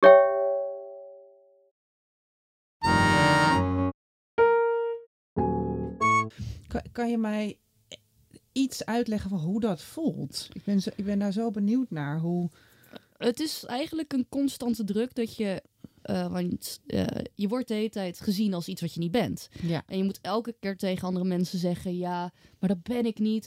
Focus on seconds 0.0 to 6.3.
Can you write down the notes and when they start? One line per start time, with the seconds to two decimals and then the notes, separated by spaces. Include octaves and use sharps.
0.03 G4 C#5 E5 G5
2.84 F1 G2 D#3 A#5
3.12 D3
3.49 F#2 C#4
4.38 A#4
5.36 D#1 F#3 G#5
6.00 A2 C#6